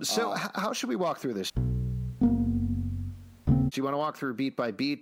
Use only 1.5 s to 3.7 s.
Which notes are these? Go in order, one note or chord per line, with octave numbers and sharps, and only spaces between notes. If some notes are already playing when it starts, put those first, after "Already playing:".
B1
F#1 A#3 B3
D#1 C#3 A#3 C4